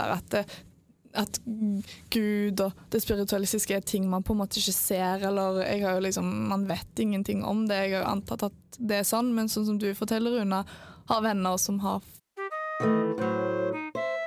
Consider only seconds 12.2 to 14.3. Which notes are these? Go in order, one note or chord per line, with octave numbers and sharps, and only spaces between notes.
G4
D#5
D#3 E3 A3
A2 F#3 C5
D#4
C5 E5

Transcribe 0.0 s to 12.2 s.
der at, det, at Gud og det spiritualistiske er ting man på en måte ikke ser, eller jeg har jo liksom Man vet ingenting om det. Jeg har jo antatt at det er sånn, men sånn som du forteller, Runa, har venner som har